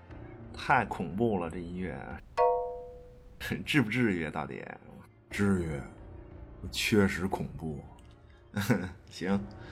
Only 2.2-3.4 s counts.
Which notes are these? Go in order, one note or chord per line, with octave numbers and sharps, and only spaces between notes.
B4 D#5 F5 A#5 C#6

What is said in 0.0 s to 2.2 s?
太恐怖了，这音乐